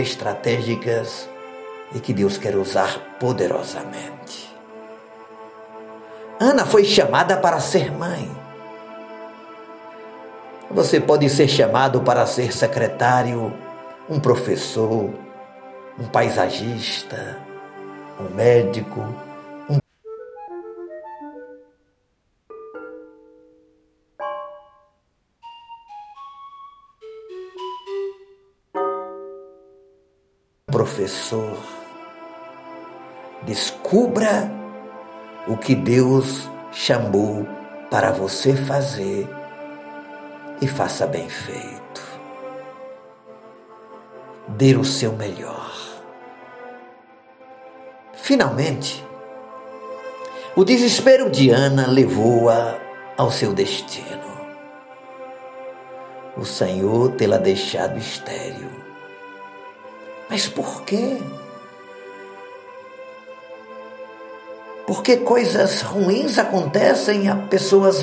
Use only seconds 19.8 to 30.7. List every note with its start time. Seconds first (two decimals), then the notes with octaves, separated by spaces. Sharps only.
20.05 A4
20.18 B4
20.36 G#5
20.49 F4
20.63 A4
20.76 F4
20.89 D#5
21.03 A5
21.20 D4
21.34 B4
22.50 A4
22.74 D#4 B4
24.20 D5 G#5 C6 C#6
25.43 A#5
25.89 G#5
26.16 C#6
27.02 A4
27.29 F#4
27.58 B5
27.86 G4
28.75 E4 G4 C#5 F#5 D#6